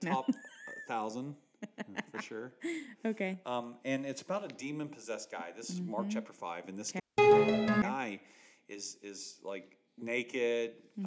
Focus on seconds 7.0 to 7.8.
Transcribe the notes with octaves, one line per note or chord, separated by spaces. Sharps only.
G#4
D2
E5
G#3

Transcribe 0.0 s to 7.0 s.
Bible. Top thousand for sure. Okay. Um, and it's about a demon possessed guy. This is mm-hmm. Mark chapter five, and this okay.